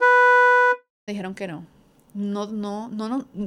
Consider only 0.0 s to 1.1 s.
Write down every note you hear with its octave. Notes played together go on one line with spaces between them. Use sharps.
B4